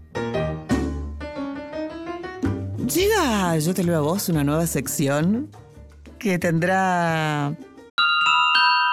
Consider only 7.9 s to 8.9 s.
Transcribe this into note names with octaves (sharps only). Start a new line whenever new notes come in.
D#6 F6 F7
F7
B5 E6 E7
B5 G6 G7